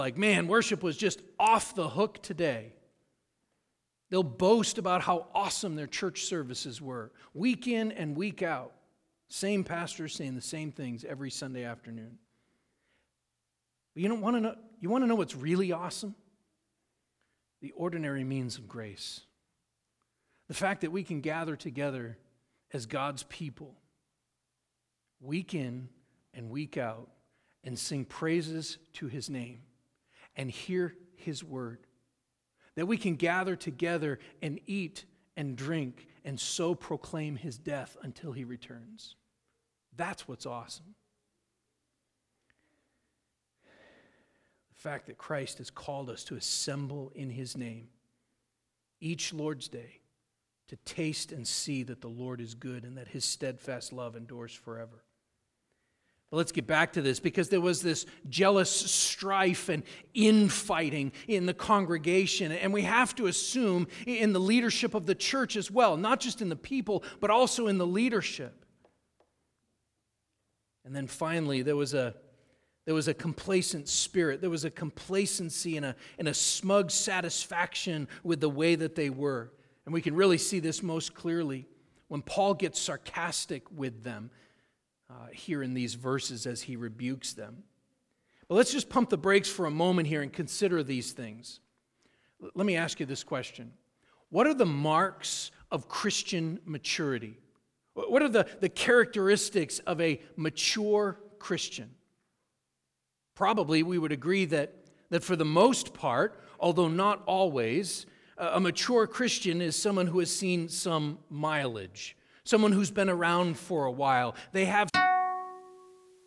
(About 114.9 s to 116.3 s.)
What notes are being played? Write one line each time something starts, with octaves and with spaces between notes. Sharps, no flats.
F#4